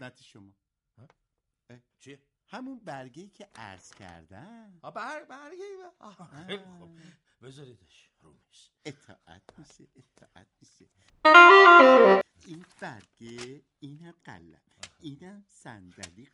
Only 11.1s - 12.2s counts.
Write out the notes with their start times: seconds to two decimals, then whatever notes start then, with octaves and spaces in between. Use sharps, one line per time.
11.25 D#4
11.34 F4
11.50 G4
11.65 F4
11.81 C4
11.97 A#3
12.05 G3